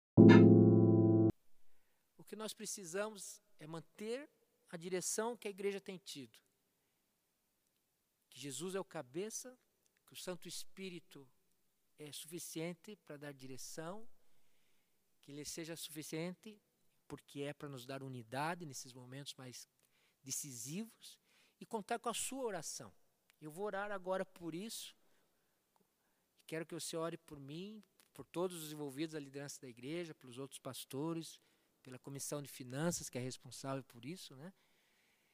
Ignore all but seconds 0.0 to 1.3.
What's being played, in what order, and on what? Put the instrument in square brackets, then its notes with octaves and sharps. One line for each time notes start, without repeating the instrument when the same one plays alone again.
[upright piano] A2 F3 G#3 C4 F4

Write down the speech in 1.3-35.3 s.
O que nós precisamos é manter a direção que a igreja tem tido. Que Jesus é o cabeça, que o Santo Espírito é suficiente para dar direção, que ele seja suficiente porque é para nos dar unidade nesses momentos mais decisivos e contar com a sua oração. Eu vou orar agora por isso Quero que você ore por mim, por todos os envolvidos na liderança da igreja, pelos outros pastores, pela comissão de finanças que é responsável por isso, né?